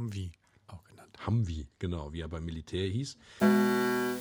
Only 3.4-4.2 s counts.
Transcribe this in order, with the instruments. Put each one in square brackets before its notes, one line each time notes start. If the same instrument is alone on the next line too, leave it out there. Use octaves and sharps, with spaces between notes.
[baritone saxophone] B2 [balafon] G#3